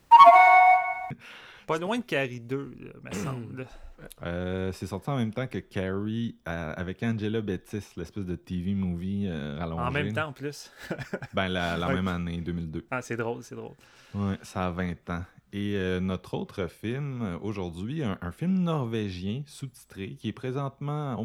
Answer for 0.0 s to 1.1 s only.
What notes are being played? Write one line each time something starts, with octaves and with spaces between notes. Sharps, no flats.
A#5
C#6
F5
F#5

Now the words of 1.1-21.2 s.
Pas loin de Carrie 2, là, me semble. Euh, c'est sorti en même temps que Carrie euh, avec Angela Bettis, l'espèce de TV movie euh, rallongé. En même temps, en plus. Ben, la, même année, 2002. Ah, c'est drôle, c'est drôle. Ouais, ça a 20 ans. Et euh, notre autre film, euh, aujourd'hui, un, film norvégien sous-titré, qui est présentement, au